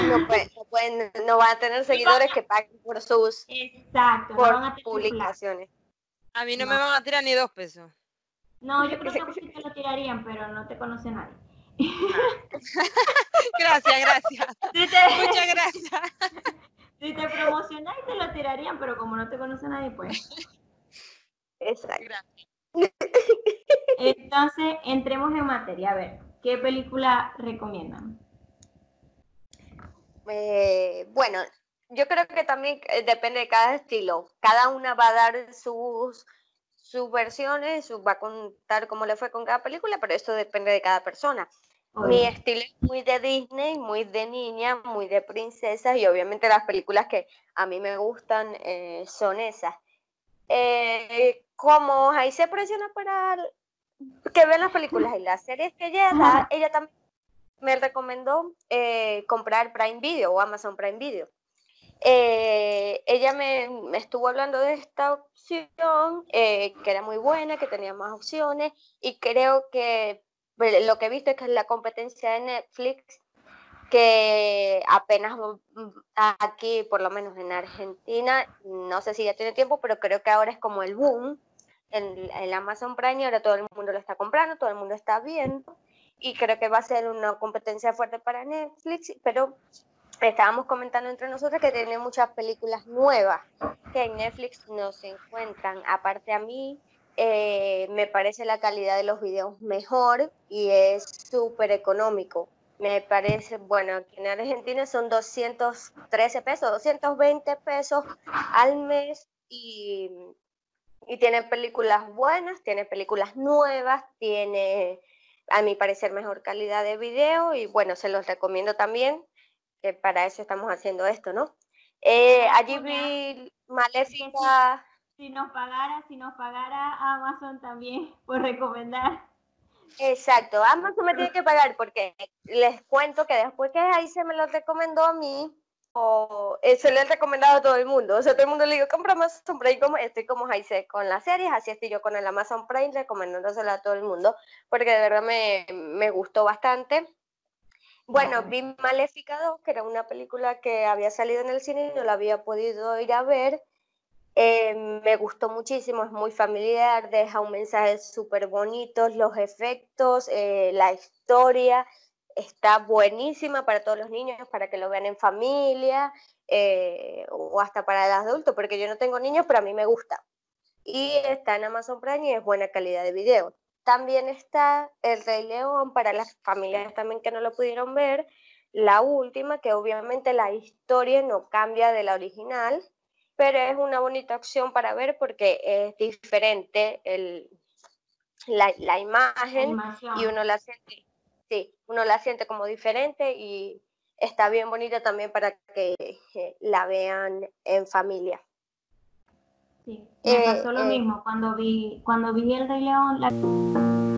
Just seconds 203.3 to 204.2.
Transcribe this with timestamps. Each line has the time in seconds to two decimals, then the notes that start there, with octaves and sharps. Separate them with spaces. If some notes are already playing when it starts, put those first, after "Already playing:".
Already playing: A#2
203.42 F3 A#3
203.75 A#2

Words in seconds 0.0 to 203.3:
No, pueden, no, pueden- no van a tener seguidores que paguen por sus Exacto, no van a publicaciones. A mí no, No. me van a tirar ni dos pesos. No, yo creo que sí te lo tirarían, pero no te conoce nadie. Gracias, gracias. Si te, Muchas gracias. si te promocionáis, te lo tirarían, pero como no te conoce nadie, pues. Exacto. Gracias. Entonces, entremos en materia. A ver, ¿qué película recomiendan? Eh, bueno, yo creo que también eh, depende de cada estilo. Cada una va a dar sus, sus versiones, va a contar cómo le fue con cada película, pero eso depende de cada persona. Mi estilo es muy de Disney, muy de niña, muy de princesas y obviamente las películas que a mí me gustan eh, son esas. Eh, como ahí se presiona para que vean las películas y las series que ella da, ella también me recomendó eh, comprar Prime Video o Amazon Prime Video. Eh, ella me, me estuvo hablando de esta opción, eh, que era muy buena, que tenía más opciones y creo que bueno, lo que he visto es que la competencia de Netflix que apenas mm, aquí, por lo menos en Argentina, no sé si ya tiene tiempo, pero creo que ahora es como el boom en, el Amazon Prime ahora todo el mundo lo está comprando, todo el mundo está viendo y creo que va a ser una competencia fuerte para Netflix, pero estábamos comentando entre nosotros que tiene muchas películas nuevas que en Netflix no se encuentran. Aparte a mí, eh, me parece la calidad de los videos mejor y es súper económico. Me parece, bueno, aquí en Argentina son 213 pesos, 220 pesos al mes y, y tiene películas buenas, tiene películas nuevas, tiene, a mi parecer, mejor calidad de video y bueno, se los recomiendo también, que para eso estamos haciendo esto, ¿no? Eh, allí vi Maléfica si nos pagara, si nos pagara Amazon también por recomendar. Exacto, Amazon me tiene que pagar porque les cuento que después que ahí se me lo recomendó a mí, o eh, se le ha recomendado a todo el mundo. O sea, todo el mundo le digo, compra Amazon Prime, como, estoy como Jaise con las series, así estoy yo con el Amazon Prime recomendándoselo a todo el mundo, porque de verdad me, me gustó bastante. Bueno, vi Maléfica 2, que era una película que había salido en el cine y no la había podido ir a ver. Eh, me gustó muchísimo, es muy familiar, deja un mensaje súper bonito, los efectos, eh, la historia está buenísima para todos los niños, para que lo vean en familia eh, o hasta para el adulto, porque yo no tengo niños, pero a mí me gusta. Y está en Amazon Prime y es buena calidad de video. También está El Rey León para las familias también que no lo pudieron ver. La última, que obviamente la historia no cambia de la original, pero es una bonita opción para ver porque es diferente el, la, imagen y uno la siente, sí, uno la siente como diferente y está bien bonita también para que eh, la vean en familia. Sí, me eh, pasó lo eh, mismo cuando vi, cuando vi El Rey León, la